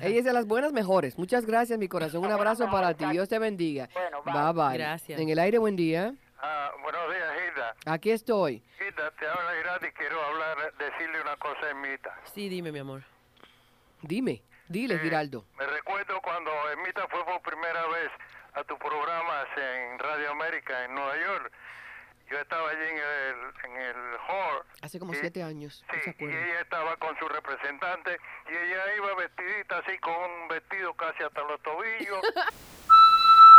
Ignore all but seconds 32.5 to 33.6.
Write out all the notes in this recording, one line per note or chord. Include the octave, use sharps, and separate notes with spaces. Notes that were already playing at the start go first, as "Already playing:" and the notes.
E6